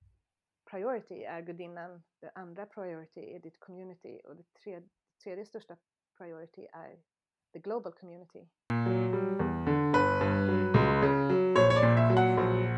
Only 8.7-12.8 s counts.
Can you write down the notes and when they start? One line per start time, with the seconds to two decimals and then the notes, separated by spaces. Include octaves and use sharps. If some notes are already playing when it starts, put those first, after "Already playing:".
Already playing: A#2
8.86 F#3
9.13 G3
9.39 E2
9.67 D3
9.93 G1 B4
10.21 G2
10.48 F#3
10.74 C#2
11.02 C#3
11.29 F#3
11.55 A#1 C#5
11.70 C#5
11.76 D5
11.83 A#2
11.97 E5
12.10 F#3
12.17 F#5
12.37 A#1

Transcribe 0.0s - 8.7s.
priority är gudinnan, det andra priority är ditt community och det tredje, tredje största priority är the global community.